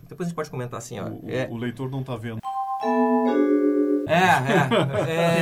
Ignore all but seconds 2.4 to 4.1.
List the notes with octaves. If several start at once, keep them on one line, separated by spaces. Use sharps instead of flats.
G5 C6
B3 A4 E5 G#5
D4 F#4 G#4 C5 C#5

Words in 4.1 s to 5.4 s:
É, é, é.